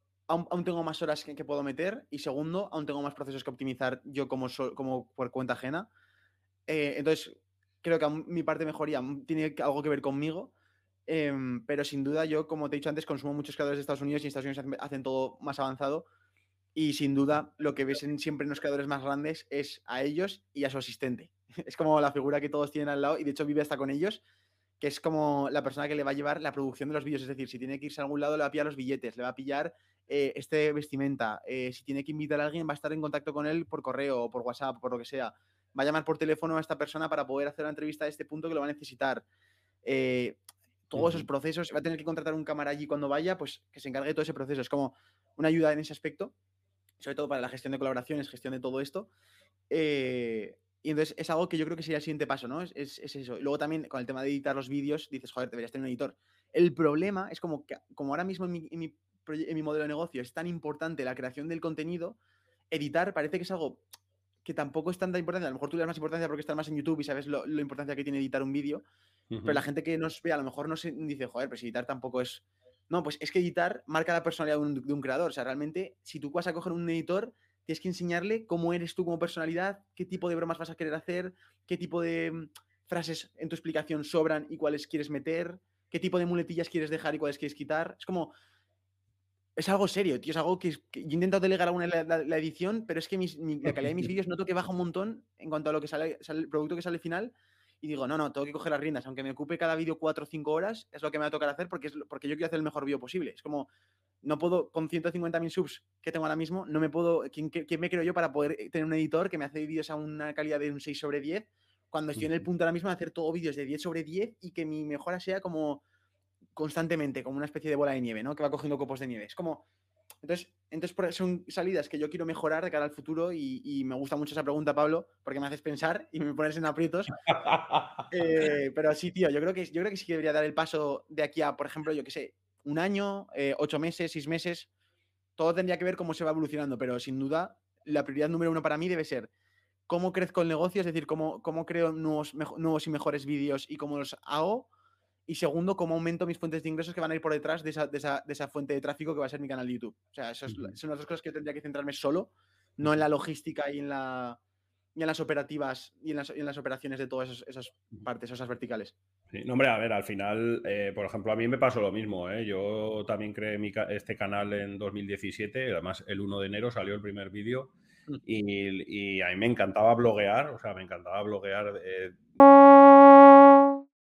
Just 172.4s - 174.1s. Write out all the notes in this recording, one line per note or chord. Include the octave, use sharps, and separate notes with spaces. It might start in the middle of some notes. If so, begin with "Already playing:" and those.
Already playing: C#4